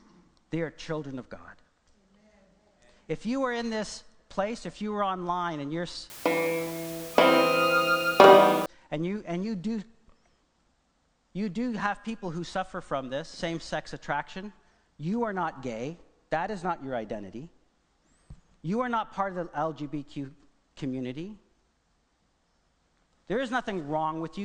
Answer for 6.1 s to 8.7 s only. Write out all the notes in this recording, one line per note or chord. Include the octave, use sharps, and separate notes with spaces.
E3
E3 C4 E4 D#6 F6
D#3 E3 G3 B3